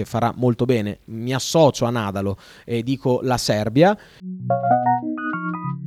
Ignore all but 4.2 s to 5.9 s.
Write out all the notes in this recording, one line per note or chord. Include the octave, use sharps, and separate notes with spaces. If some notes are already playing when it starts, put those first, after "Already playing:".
Already playing: F#3
B2
C#5 F5
F5
B3 D#5 F#5
F#5 A#5
D#4
D#6 F#6
F3 C#6 F6
B5 D#6
C#3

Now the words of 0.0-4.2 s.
farà molto bene mi associo a Nadalo e dico la Serbia.